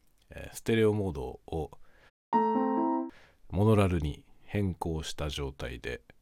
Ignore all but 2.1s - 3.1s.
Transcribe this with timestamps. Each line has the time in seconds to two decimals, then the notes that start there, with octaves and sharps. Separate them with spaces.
2.33 A3 A#5
2.55 C4
2.77 E4